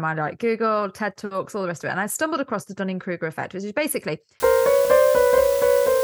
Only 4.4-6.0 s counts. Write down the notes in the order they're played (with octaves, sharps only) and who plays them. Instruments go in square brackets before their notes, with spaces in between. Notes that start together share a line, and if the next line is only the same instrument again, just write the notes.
[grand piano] A#4 C5
B4 C#5
C#5
C5 D5
B4 C#5
C5
B4 C#5
B4 C#5
A#4 C5